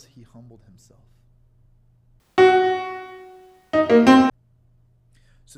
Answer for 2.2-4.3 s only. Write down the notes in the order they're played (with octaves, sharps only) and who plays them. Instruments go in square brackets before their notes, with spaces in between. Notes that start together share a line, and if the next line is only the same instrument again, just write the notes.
[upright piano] F#4
D#4
A#3
C4